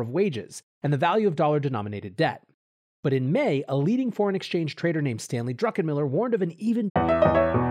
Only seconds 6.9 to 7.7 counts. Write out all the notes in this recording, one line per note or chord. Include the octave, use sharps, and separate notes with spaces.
E2 F#5
E5
E2 D#5
C#5 E5
B2